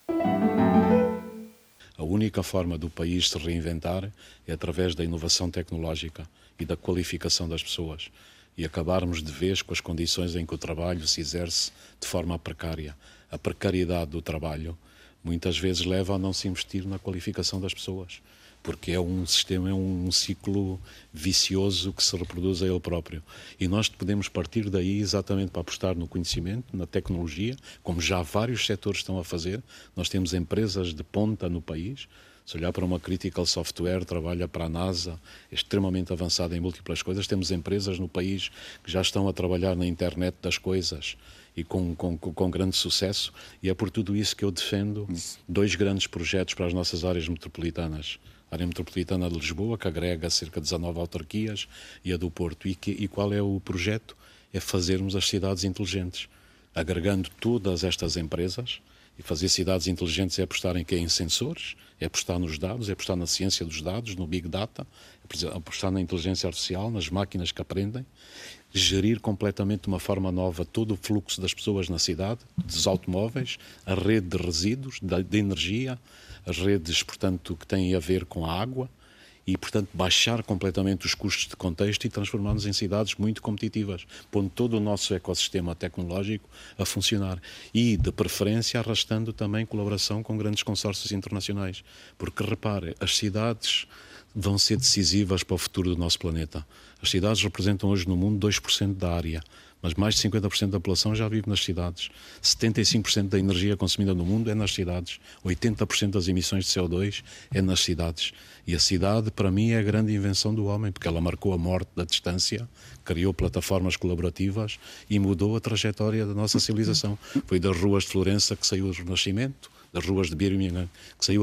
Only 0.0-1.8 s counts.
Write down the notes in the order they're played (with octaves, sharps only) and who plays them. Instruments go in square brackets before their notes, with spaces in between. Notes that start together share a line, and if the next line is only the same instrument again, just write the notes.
[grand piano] E4
E5
G2 F#5
A3
F#2 G5
A3 G5
A4
B4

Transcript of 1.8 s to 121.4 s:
A única forma do país se reinventar é através da inovação tecnológica e da qualificação das pessoas e acabarmos de vez com as condições em que o trabalho se exerce de forma precária. A precariedade do trabalho muitas vezes leva a não se investir na qualificação das pessoas porque é um sistema, é um ciclo vicioso que se reproduz a ele próprio. E nós podemos partir daí exatamente para apostar no conhecimento, na tecnologia, como já vários setores estão a fazer. Nós temos empresas de ponta no país. Se olhar para uma Critical Software, trabalha para a NASA, é extremamente avançada em múltiplas coisas. Temos empresas no país que já estão a trabalhar na internet das coisas e com, com, com grande sucesso. E é por tudo isso que eu defendo dois grandes projetos para as nossas áreas metropolitanas a área metropolitana de Lisboa, que agrega cerca de 19 autarquias, e a do Porto. E, que, e qual é o projeto? É fazermos as cidades inteligentes, agregando todas estas empresas. E fazer cidades inteligentes é apostar em quem? Em sensores, é apostar nos dados, é apostar na ciência dos dados, no Big Data, é apostar na inteligência artificial, nas máquinas que aprendem, gerir completamente de uma forma nova todo o fluxo das pessoas na cidade, dos automóveis, a rede de resíduos, de, energia, as redes, portanto, que têm a ver com a água e, portanto, baixar completamente os custos de contexto e transformar-nos em cidades muito competitivas, pondo todo o nosso ecossistema tecnológico a funcionar e, de preferência, arrastando também colaboração com grandes consórcios internacionais. Porque, repare, as cidades vão ser decisivas para o futuro do nosso planeta. As cidades representam hoje no mundo 2% da área mas mais de 50% da população já vive nas cidades. 75% da energia consumida no mundo é nas cidades. 80% das emissões de CO2 é nas cidades. E a cidade, para mim, é a grande invenção do homem, porque ela marcou a morte da distância, criou plataformas colaborativas e mudou a trajetória da nossa civilização. Foi das ruas de Florença que saiu o Renascimento, das ruas de Birmingham, que saiu